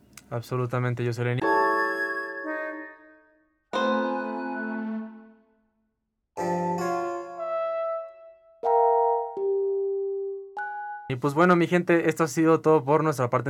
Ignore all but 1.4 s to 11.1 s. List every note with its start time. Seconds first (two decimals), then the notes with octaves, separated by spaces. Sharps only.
1.42 E4 G4 A4 C#5 A5 G#6
2.44 D#4
3.73 A3 B3 C4 F4 C5 G#5 A#5 F#6
6.37 G2 F3 G3 A5
6.78 F4 F#4 C#5
7.39 E5
8.63 A#4 E5 F5 G5 A#5
9.37 G4
10.57 G#5 F#6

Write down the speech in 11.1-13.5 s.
Y pues bueno, mi gente, esto ha sido todo por nuestra parte.